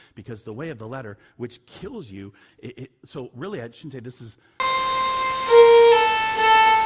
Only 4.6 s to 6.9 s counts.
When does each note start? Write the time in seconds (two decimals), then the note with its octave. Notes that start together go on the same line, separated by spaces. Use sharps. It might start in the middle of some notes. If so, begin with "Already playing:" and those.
Already playing: C5
5.47 A#4
5.92 A4
6.37 A4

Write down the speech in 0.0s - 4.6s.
Because the way of the letter, which kills you, it, it, so really, I shouldn't say this is